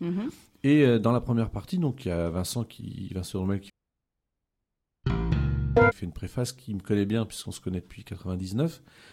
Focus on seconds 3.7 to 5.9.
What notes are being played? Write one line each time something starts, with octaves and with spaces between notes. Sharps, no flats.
A1 C3
C#2 A#2 D#3
G#2 B3 A#4 B4 F5